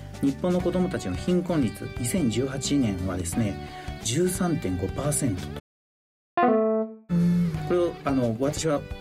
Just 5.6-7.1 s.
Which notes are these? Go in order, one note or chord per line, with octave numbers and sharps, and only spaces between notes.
F4
B3
A3